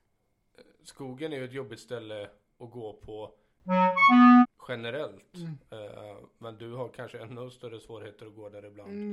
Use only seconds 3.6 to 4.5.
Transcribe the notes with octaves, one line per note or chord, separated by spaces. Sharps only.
F#3
C#6
B3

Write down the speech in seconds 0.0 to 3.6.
Skogen är ju ett jobbigt ställe att gå på